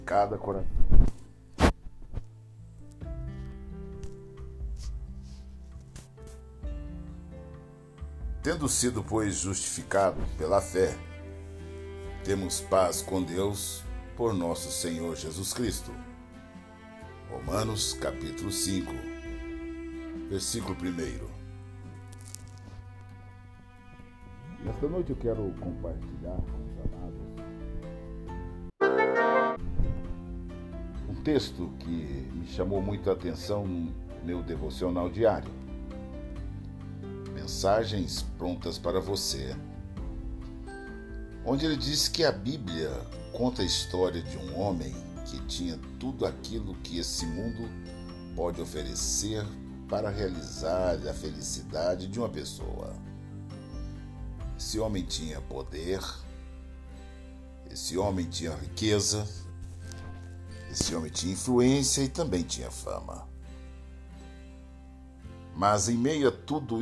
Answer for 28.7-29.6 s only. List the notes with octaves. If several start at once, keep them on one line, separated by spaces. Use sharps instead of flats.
C2 G4
A4
C3 D#3 A#3 D#4 A#4
C5